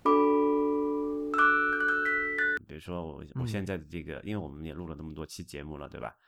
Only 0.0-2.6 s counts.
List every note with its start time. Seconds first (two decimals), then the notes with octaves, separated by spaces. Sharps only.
0.05 D4 F#4 A4 B5 D6
1.34 E6
1.38 D6 F#6
1.73 G6
1.80 F#6
1.88 E6 G6
2.05 G6 B6
2.38 F#6 A6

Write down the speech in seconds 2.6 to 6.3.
比如说我我嗯现在的这个，因为我们也录了那么多期节目了，对吧？